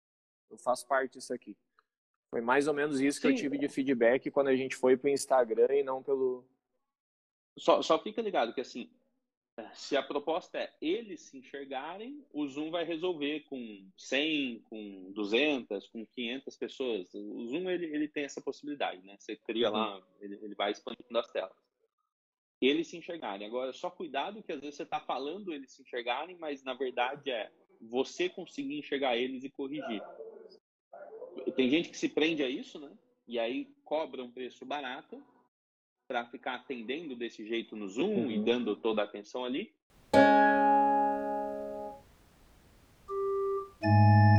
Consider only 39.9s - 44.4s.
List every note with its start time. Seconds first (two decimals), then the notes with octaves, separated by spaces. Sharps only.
40.13 G#3 C#4
43.09 G4
43.83 G#2 G#3 A3 G#5 A6